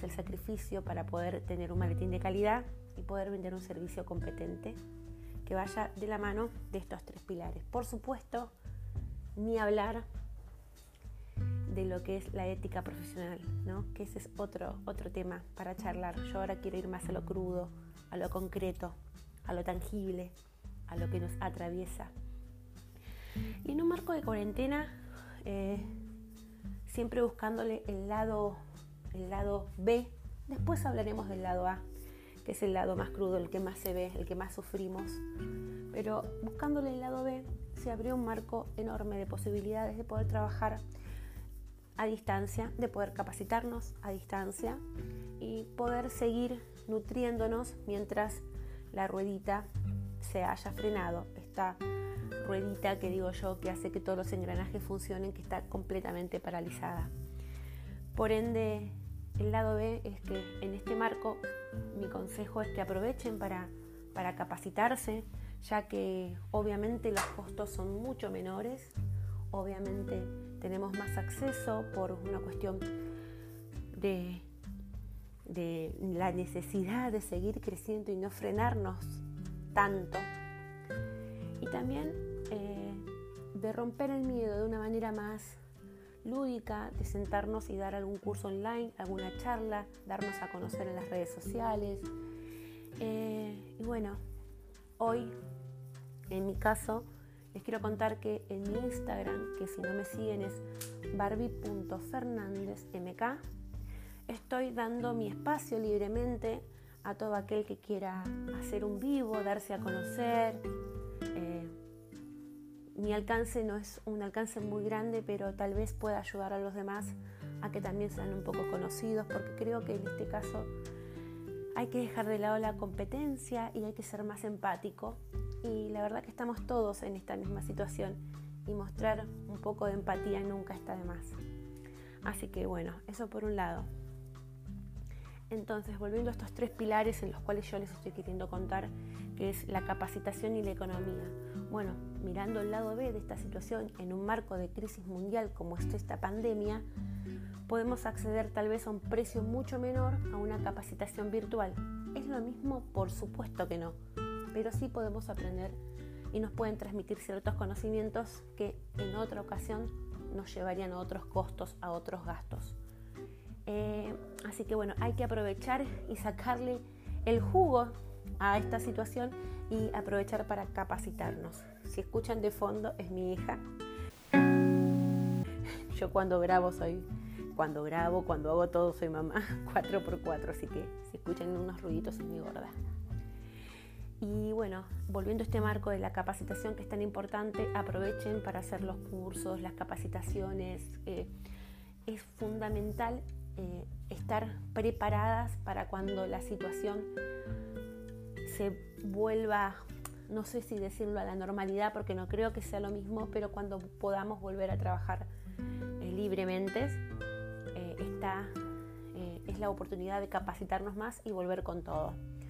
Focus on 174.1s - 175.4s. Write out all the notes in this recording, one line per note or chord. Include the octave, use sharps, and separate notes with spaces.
B2 F#3 C#4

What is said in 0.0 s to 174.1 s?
el sacrificio para poder tener un maletín de calidad y poder vender un servicio competente que vaya de la mano de estos tres pilares. Por supuesto, ni hablar de lo que es la ética profesional, ¿no? que ese es otro, otro tema para charlar. Yo ahora quiero ir más a lo crudo, a lo concreto, a lo tangible, a lo que nos atraviesa. Y en un marco de cuarentena, eh, siempre buscándole el lado, el lado B, después hablaremos del lado A, que es el lado más crudo, el que más se ve, el que más sufrimos. Pero buscándole el lado B, se abrió un marco enorme de posibilidades de poder trabajar a distancia, de poder capacitarnos a distancia y poder seguir nutriéndonos mientras la ruedita se haya frenado. Está ruedita que digo yo que hace que todos los engranajes funcionen, que está completamente paralizada. Por ende, el lado B es que en este marco mi consejo es que aprovechen para, para capacitarse, ya que obviamente los costos son mucho menores, obviamente tenemos más acceso por una cuestión de, de la necesidad de seguir creciendo y no frenarnos tanto. Y también eh, de romper el miedo de una manera más lúdica, de sentarnos y dar algún curso online, alguna charla, darnos a conocer en las redes sociales. Eh, y bueno, hoy, en mi caso, les quiero contar que en mi Instagram, que si no me siguen es barbie.fernandezmk, estoy dando mi espacio libremente a todo aquel que quiera hacer un vivo, darse a conocer, mi alcance no es un alcance muy grande, pero tal vez pueda ayudar a los demás a que también sean un poco conocidos, porque creo que en este caso hay que dejar de lado la competencia y hay que ser más empático. Y la verdad que estamos todos en esta misma situación y mostrar un poco de empatía nunca está de más. Así que bueno, eso por un lado. Entonces, volviendo a estos tres pilares en los cuales yo les estoy queriendo contar, que es la capacitación y la economía. Bueno, mirando el lado B de esta situación en un marco de crisis mundial como es esta pandemia, podemos acceder tal vez a un precio mucho menor a una capacitación virtual. ¿Es lo mismo? Por supuesto que no, pero sí podemos aprender y nos pueden transmitir ciertos conocimientos que en otra ocasión nos llevarían a otros costos, a otros gastos. Eh, así que bueno, hay que aprovechar y sacarle el jugo a esta situación y aprovechar para capacitarnos. Si escuchan de fondo, es mi hija.